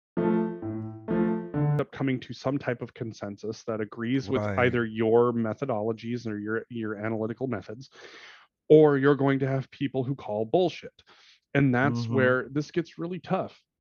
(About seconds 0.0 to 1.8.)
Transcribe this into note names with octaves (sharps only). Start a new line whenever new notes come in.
F3 A3
A2
F3 A3
D3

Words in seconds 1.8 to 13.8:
up coming to some type of consensus that agrees with Right. either your methodologies or your your analytical methods or you're going to have people who call bullshit and that's Mhm. where this gets really tough